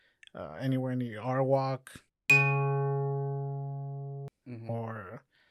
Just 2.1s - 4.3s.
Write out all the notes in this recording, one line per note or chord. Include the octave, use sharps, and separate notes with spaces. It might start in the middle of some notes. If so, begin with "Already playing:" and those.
C#3 D#7